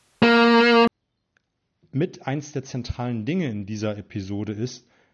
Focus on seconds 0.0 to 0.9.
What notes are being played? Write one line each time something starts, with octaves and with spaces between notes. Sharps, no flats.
A#3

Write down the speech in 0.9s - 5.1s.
mit eins der zentralen Dinge in dieser Episode ist,